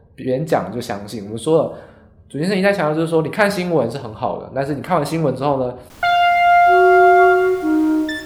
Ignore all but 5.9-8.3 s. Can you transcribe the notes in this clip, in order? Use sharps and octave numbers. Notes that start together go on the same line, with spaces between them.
F5
F#4
D#4
A6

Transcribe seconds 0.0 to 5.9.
别人讲就相信。我们说了。主先生一再强调，就是说，你看新闻是很好的，但是你看完新闻之后呢，